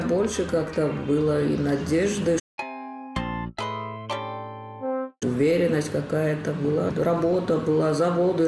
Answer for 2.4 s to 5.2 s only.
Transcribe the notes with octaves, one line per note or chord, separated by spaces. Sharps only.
C3 C4 G#5
A#1 C4 A5 C6
A2 G#4 B4 D#5 E5 C6
G3 C#4 D4 A4 G5 C6
C4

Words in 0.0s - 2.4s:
больше как-то было и надежды,